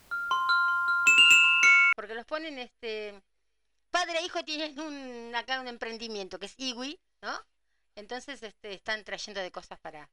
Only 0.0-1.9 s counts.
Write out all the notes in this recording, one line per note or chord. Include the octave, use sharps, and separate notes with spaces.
F6
C6
F6
C6
F6
C6 E7
F7
F6
E7
C6
F6 C#7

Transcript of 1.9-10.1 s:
porque los ponen, este, padre e hijo tienen un, acá un emprendimiento que es Iwi, ¿no? Entonces, este, están trayendo de cosas para,